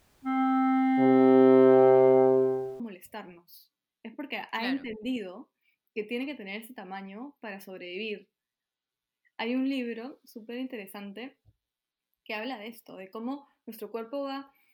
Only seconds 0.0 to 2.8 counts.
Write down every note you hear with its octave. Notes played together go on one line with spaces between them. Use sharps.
C4
C3